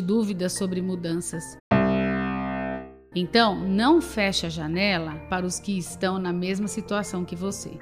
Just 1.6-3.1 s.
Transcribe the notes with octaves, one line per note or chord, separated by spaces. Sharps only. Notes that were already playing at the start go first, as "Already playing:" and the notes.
C2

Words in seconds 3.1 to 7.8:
Então, não feche a janela para os que estão na mesma situação que você.